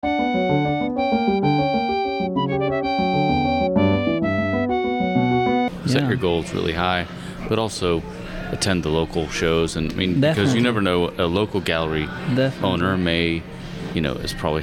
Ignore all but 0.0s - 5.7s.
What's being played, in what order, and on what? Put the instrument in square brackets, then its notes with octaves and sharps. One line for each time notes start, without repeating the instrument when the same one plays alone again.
[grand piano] D4 [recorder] F#5
[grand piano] B3
F#3
D3
D4
B3
[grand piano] C#4 [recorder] G5
[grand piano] A#3
G3
[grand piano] D3 [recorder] G5
[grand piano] C#4
A#3
G4
C#4
F#3
[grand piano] C#3 [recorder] B5
[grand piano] G4 [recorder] C#5
[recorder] D5
[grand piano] C#4 [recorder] E5
[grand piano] C#4 [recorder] G5
[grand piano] F#3
D3
E2
C#4
F#3
[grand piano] G2 [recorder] D5
[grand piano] B3
E3
[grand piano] G2 [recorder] E5
[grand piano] G2
B3
[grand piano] F#4 [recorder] F#5
[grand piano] B3
F#3
B2
F#4
B3